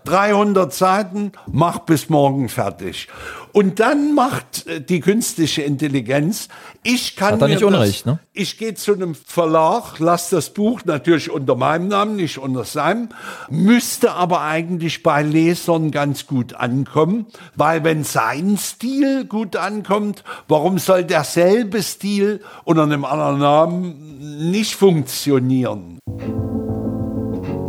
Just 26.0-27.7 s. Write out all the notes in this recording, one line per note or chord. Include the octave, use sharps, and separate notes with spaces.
A1
A2 A3 C4
A1
A2 A3 C4
A1
A2 A3 C4
A1
A2 A3 C4
F#2
C#3 F#3 A3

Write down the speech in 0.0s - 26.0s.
300 Seiten, mach bis morgen fertig. Und dann macht äh, die künstliche Intelligenz, ich kann Hat er nicht das, Unrecht, ne? ich gehe zu einem Verlag, lasse das Buch natürlich unter meinem Namen, nicht unter seinem, müsste aber eigentlich bei Lesern ganz gut ankommen, weil wenn sein Stil gut ankommt, warum soll derselbe Stil unter einem anderen Namen nicht funktionieren?